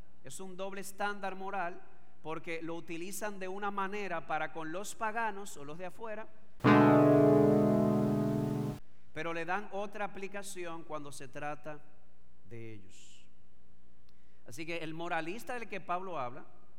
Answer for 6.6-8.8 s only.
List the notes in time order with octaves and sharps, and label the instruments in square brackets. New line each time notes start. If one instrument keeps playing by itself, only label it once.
[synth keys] B2 D3 G#3 A3